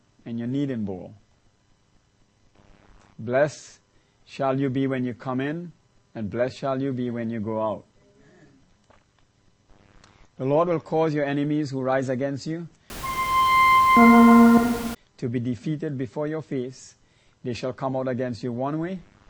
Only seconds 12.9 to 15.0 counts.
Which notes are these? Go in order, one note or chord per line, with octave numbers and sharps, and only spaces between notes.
C6
A#3